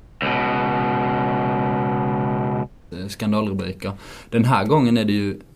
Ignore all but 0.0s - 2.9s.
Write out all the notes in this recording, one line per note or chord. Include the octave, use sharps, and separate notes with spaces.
C#2 B2